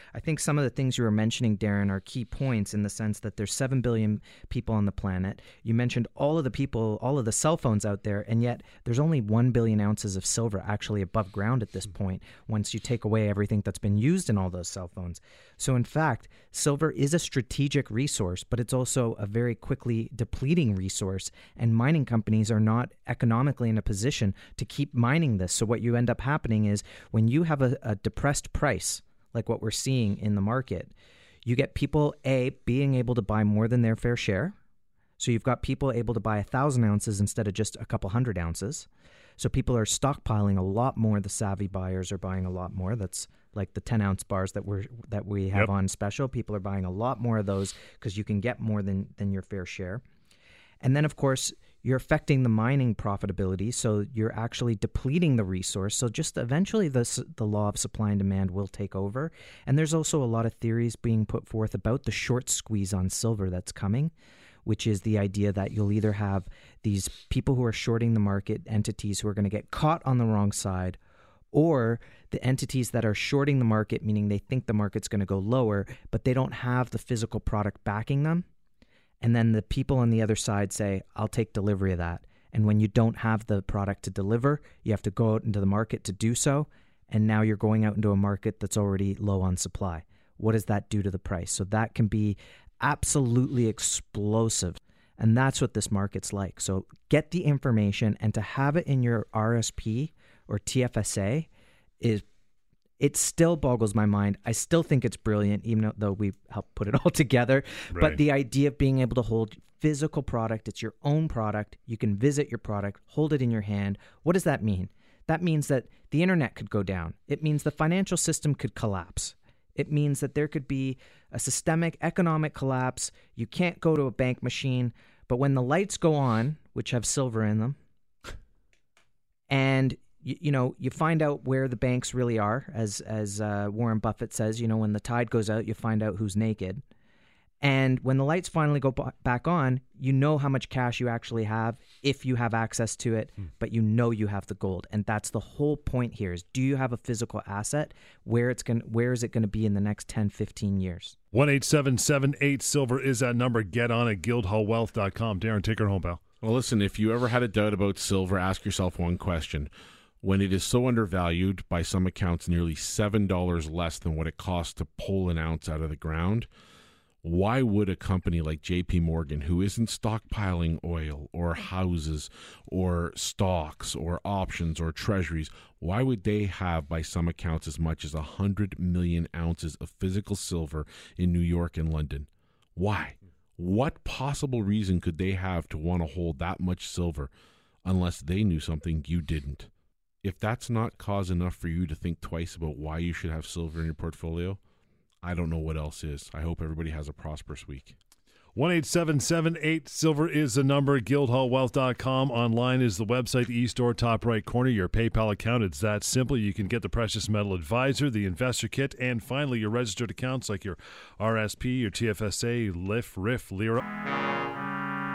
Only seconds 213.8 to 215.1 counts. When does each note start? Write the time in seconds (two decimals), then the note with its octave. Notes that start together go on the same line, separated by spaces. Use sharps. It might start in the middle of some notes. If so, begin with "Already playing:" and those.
Already playing: E3 G#3 B3
214.03 A#2 C#3
214.51 C#3 G3 C#4